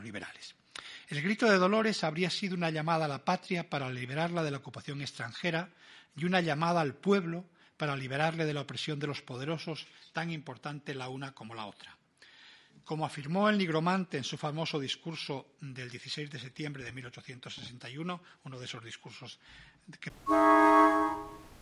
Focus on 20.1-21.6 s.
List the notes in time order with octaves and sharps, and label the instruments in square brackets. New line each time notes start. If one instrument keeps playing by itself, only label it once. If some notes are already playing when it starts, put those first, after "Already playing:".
[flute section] D#4 E4 G#4 C#6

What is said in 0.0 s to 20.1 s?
liberales. El grito de Dolores habría sido una llamada a la patria para liberarla de la ocupación extranjera y una llamada al pueblo para liberarle de la opresión de los poderosos, tan importante la una como la otra. Como afirmó el nigromante en su famoso discurso del 16 de septiembre de 1861, uno de esos discursos que